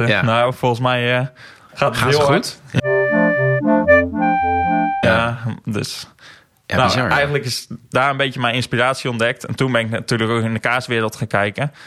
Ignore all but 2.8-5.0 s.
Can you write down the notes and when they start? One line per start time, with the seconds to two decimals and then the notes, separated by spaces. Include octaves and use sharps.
2.82 C3 D5
3.09 F3 A3 D4
3.35 C3
3.61 F3 A3 D4
3.86 F2 D5
4.11 F3 A3 D4
4.21 G5
4.39 F2
4.64 F3 A3 D4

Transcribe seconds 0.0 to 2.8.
hè. Ja. Nou, volgens mij uh, gaat het heel hard. goed?